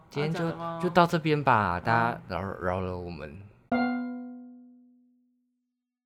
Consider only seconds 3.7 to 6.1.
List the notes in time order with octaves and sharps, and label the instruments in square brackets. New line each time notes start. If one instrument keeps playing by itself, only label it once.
[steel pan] B3 F5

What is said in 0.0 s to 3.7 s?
今天就就到这边吧，大家饶饶了我们。